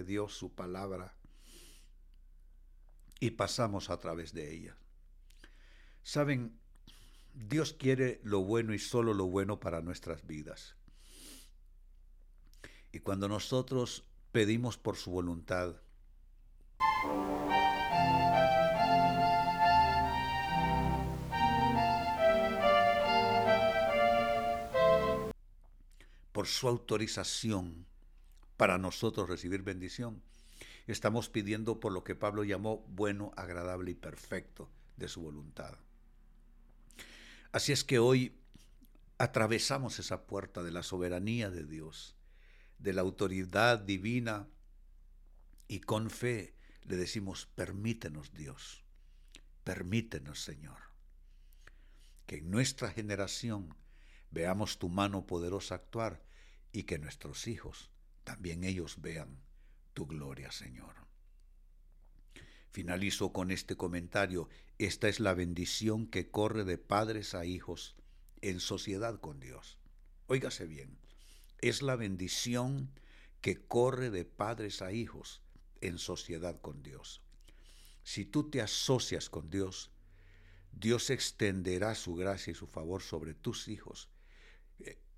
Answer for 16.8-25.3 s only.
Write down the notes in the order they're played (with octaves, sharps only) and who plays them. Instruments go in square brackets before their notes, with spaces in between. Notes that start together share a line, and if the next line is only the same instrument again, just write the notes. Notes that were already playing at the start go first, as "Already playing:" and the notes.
Already playing: [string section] A5 C6
D2 D3 G3
G5 A#5
F2 C3 E3 F5 A5
E5 G5
E2 C3 F3 A3 F5 A5
F5 A5
D2 C3 G3 F5 A5
G5 A#5
C2 C3 E3 G3
E2 C3 E3 A#3 G5 A#5
F5 A5
A2 G3 A#3 E5 G5
D5 F5
A2 G3 A#3 F5 A5
E5 G5
A#2 A3 D5 F5
C2 C3 E3 A3 C5 E5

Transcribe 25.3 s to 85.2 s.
por su autorización para nosotros recibir bendición, Estamos pidiendo por lo que Pablo llamó bueno, agradable y perfecto de su voluntad. Así es que hoy atravesamos esa puerta de la soberanía de Dios, de la autoridad divina, y con fe le decimos, permítenos Dios, permítenos Señor, que en nuestra generación veamos tu mano poderosa actuar y que nuestros hijos también ellos vean tu gloria, Señor. Finalizo con este comentario. Esta es la bendición que corre de padres a hijos en sociedad con Dios. Óigase bien, es la bendición que corre de padres a hijos en sociedad con Dios. Si tú te asocias con Dios, Dios extenderá su gracia y su favor sobre tus hijos. Eh,